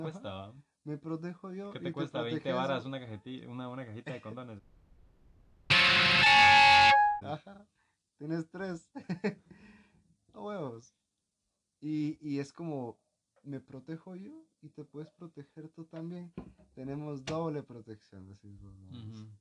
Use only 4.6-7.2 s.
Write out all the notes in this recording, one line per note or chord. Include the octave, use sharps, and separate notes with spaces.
F3 F#3
C#5 G#5 A5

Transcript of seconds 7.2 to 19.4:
eh? Ajá. Tienes tres. A huevos. Y, y es como, me protejo yo y te puedes proteger tú también. Tenemos doble protección, decís vos, ¿no?